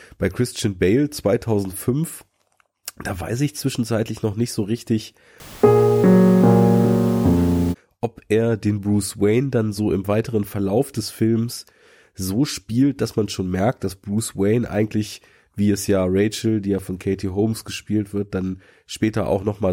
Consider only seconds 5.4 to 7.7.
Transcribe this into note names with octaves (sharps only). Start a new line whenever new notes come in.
A#2 G#4
F#3
A#2
F#3
F2